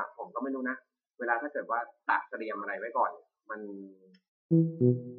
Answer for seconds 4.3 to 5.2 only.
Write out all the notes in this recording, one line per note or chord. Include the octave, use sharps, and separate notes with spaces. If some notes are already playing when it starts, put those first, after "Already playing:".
E3
B2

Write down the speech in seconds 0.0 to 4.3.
ผมก็ไม่รู้นะเวลาถ้าเกิดว่าตัดเตรียมอะไรไว้ก่อนมัน